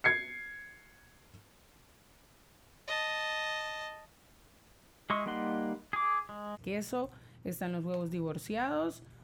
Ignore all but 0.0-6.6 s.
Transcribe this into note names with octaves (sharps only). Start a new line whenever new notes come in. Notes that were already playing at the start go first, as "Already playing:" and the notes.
G#6 C7 C#7
D#5 A5
G#3 E4 D#5 C6 C#6
G3 A#3 D#4 F#5 C6
G#4 D6
G#3